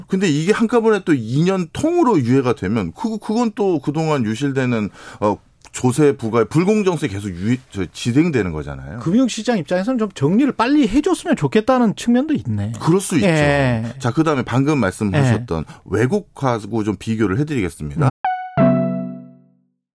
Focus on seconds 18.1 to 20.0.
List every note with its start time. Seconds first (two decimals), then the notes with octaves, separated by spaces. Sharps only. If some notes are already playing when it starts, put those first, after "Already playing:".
18.24 F#5
18.57 C#3 F#3 B3 E5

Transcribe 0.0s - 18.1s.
근데 이게 한꺼번에 또 2년 통으로 유예가 되면 그 그건 또 그동안 유실되는 어 조세 부과의 불공정성이 계속 유, 저, 진행되는 거잖아요. 금융시장 입장에서는 좀 정리를 빨리 해줬으면 좋겠다는 측면도 있네. 그럴 수 있죠. 예. 자, 그 다음에 방금 말씀하셨던 외국하고 좀 비교를 해드리겠습니다.